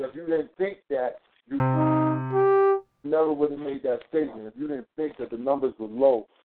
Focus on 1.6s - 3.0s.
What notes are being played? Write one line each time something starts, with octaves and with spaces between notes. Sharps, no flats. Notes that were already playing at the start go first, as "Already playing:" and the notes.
Already playing: C3
D#4
G4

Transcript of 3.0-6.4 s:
never would have made that statement. If you didn't think that the numbers were low,